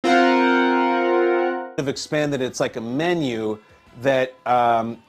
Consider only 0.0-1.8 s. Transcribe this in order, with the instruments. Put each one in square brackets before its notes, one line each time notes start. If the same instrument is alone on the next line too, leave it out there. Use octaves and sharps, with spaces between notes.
[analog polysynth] C4 F4 A#4 C5 F#5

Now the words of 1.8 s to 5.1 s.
have expanded it's like a menu that um,